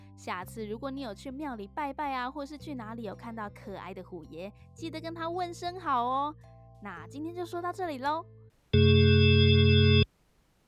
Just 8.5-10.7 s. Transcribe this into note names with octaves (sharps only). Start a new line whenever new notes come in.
F#2 C3 A3 G#4